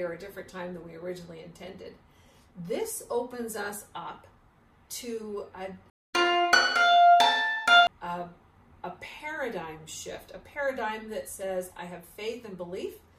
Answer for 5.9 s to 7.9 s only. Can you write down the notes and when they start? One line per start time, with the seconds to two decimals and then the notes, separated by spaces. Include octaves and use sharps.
6.15 F4
6.53 F#6
6.76 F5
7.20 A5
7.67 F5